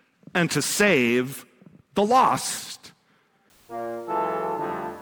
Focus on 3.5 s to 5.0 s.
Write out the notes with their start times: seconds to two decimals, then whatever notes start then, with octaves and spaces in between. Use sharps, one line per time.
3.70 A#2 A#3
4.08 F#2 E3 G#3 F4 A4
4.56 F2 D3 G3 A3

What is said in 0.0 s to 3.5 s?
and to save the lost.